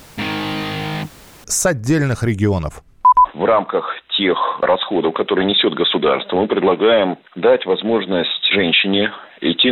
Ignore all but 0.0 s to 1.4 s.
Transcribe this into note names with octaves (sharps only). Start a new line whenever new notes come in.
G#2 D#3